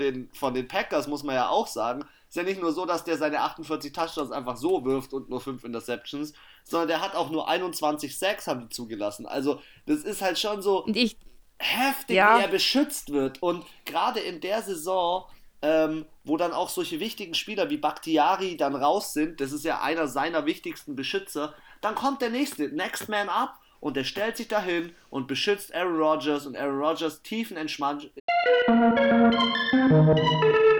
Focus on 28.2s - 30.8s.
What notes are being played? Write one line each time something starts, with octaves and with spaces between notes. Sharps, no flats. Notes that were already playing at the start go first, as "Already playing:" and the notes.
F5
B4
A#3
C#5
A#3
C6
A6
C4
D#3
B5
A4
A4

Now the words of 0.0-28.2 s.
den, von den Packers, muss man ja auch sagen. Ist ja nicht nur so, dass der seine 48 Touchdowns einfach so wirft und nur 5 Interceptions, sondern der hat auch nur 21 Sacks haben die zugelassen. Also, das ist halt schon so ich, heftig, ja. wie er beschützt wird. Und gerade in der Saison, ähm, wo dann auch solche wichtigen Spieler wie Bakhtiari dann raus sind, das ist ja einer seiner wichtigsten Beschützer, dann kommt der nächste, Next Man Up, und der stellt sich dahin und beschützt Aaron Rodgers und Aaron Rodgers tiefenentspannt,